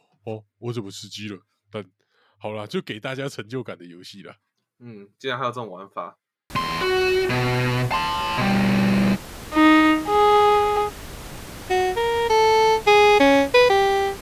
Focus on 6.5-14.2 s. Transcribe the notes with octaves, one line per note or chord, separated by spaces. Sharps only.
E2 C6
F#4
B2
A5 C6
B2 G3
D#4
G#4
F#4
A#4
A4
G#4
C#4
B4
G4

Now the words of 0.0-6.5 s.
哦，我怎么吃鸡了？但好了，就给大家成就感的游戏了。嗯，竟然还有这种玩法。